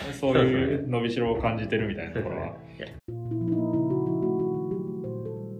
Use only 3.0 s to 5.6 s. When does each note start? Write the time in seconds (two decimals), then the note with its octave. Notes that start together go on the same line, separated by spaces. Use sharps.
3.08 A#2 F4
3.25 A#2
3.31 E4
3.41 F3
3.48 E4
3.52 D#4
3.58 A#3
3.73 C#3 E4
3.90 C#3 F#4
4.06 F3 E4
4.22 A3 F#4
4.39 D#3 F#4
4.54 D#3
4.71 F#3 G4
4.87 A3
5.04 A#2 C5
5.20 A#2
5.25 A4
5.36 G3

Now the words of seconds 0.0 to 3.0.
そういう伸びしろを感じてるみたいなところは。